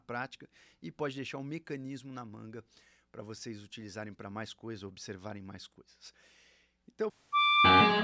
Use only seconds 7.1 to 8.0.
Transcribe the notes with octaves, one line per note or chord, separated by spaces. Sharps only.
D6
F#2
G#3